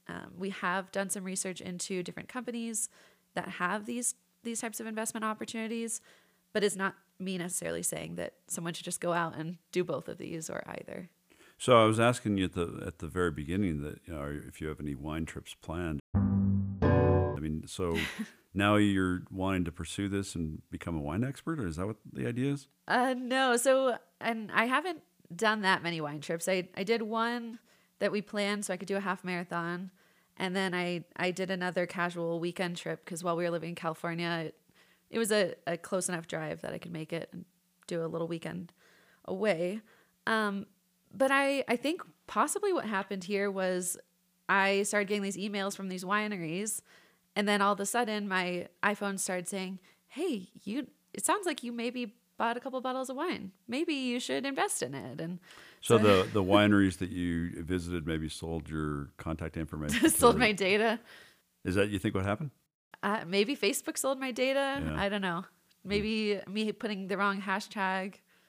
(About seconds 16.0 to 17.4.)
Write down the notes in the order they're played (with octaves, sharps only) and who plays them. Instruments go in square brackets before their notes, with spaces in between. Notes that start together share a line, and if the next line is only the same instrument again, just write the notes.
[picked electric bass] G2 G3 B3
[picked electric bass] F#2 B3 C#4 [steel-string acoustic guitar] B2 D3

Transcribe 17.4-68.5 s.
I mean, so now you're wanting to pursue this and become a wine expert, or is that what the idea is? Uh, no. So, and I haven't done that many wine trips. I I did one that we planned so I could do a half marathon, and then I I did another casual weekend trip because while we were living in California, it, it was a, a close enough drive that I could make it and do a little weekend away. Um, but I I think possibly what happened here was I started getting these emails from these wineries, and then all of a sudden my iPhone started saying, "Hey, you." It sounds like you maybe bought a couple bottles of wine. Maybe you should invest in it. And so, so the the wineries that you visited maybe sold your contact information. sold my data. Is that you think what happened? Uh, maybe Facebook sold my data. Yeah. I don't know. Maybe mm. me putting the wrong hashtag,